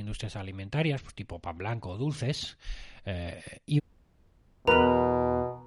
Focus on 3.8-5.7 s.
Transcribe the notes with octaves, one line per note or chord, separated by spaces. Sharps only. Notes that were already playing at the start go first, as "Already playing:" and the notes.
E2 B2 E4 A#4 B4 A#5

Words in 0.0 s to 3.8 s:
industrias alimentarias, pues tipo pan blanco o dulces, eh, y